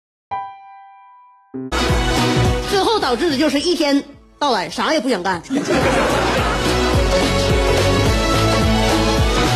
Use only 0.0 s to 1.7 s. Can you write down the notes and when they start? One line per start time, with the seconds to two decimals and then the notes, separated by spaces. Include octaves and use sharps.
0.31 G5 B5
1.54 C3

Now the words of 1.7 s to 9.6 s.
最后导致的就是一天到晚啥也不想干。